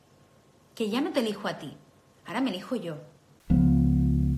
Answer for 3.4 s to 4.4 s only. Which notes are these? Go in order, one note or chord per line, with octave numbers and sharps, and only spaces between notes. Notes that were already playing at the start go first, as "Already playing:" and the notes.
C#2 F3 B3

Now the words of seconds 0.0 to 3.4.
Que ya no te elijo a ti, ahora me elijo yo